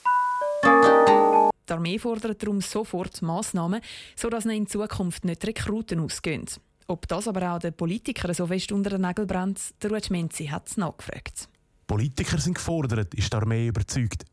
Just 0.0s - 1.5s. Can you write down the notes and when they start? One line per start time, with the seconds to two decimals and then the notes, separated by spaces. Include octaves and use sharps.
0.05 B5 F#6
0.41 D5
0.63 A#3 C#4 G#5 D#6 A6
0.82 D4 D#4 G4
1.07 G#3 D#4 G5 A5 A#5
1.33 G#5 A5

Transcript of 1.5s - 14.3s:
Die Armee fordert darum sofort Massnahmen, sodass ihnen in Zukunft nicht Rekruten ausgehen. Ob das aber auch den Politikern so fest unter den Nägeln brennt, der Ruud Menzi hat es nachgefragt. Politiker sind gefordert, ist die Armee überzeugt.